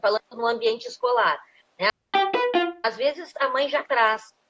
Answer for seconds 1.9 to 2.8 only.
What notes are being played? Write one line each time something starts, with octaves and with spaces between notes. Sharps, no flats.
G4
B4
F4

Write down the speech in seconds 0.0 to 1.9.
falando no ambiente escolar. Né?